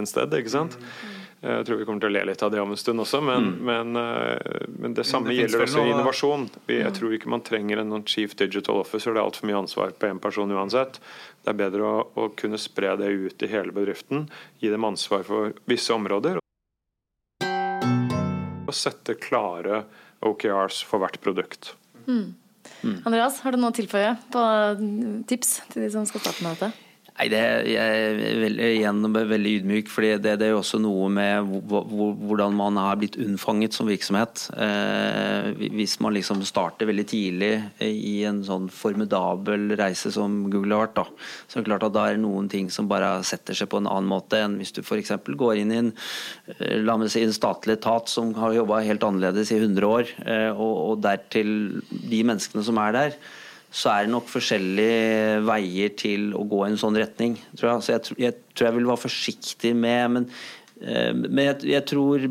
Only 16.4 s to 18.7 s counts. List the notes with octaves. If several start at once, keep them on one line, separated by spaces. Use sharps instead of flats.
F#3 G5 B5 C6
B2 B3 A4 C#6
F#2 D3 A4 D#5